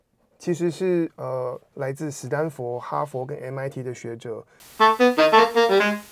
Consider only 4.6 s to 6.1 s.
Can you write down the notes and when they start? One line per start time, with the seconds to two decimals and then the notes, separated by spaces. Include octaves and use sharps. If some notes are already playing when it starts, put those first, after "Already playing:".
4.81 A3
5.00 B3
5.19 D#3 D#4
5.33 A3
5.37 A#3
5.56 A#3
5.70 G3
5.80 G#3